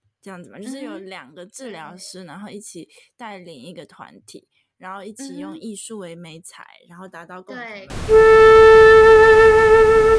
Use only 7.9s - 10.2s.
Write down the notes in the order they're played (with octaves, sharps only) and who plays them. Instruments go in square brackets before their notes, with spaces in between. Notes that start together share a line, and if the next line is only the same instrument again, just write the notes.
[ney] A4